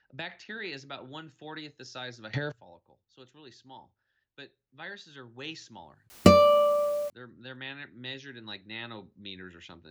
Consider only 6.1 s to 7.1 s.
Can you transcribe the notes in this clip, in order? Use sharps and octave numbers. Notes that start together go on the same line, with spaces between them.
D5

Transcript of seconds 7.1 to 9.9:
They're they're man- measured in like nanometers or something.